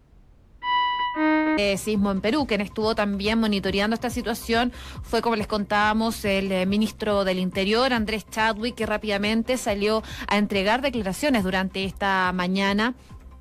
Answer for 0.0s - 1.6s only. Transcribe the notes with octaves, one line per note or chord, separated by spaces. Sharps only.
B5
D#4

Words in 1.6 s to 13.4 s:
sismo en Perú. Quien estuvo también monitoreando esta situación fue, como les contábamos, el eh, ministro del Interior, Andrés Chadwick, que rápidamente salió a entregar declaraciones durante esta mañana